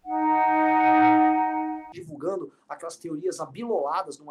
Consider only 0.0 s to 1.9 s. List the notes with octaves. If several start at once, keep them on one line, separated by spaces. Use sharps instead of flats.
D#4 F#5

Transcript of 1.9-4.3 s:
divulgando aquelas teorias abiloladas no